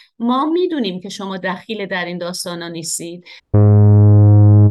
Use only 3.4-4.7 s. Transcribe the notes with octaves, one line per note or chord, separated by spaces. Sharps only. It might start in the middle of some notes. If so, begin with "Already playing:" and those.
G#2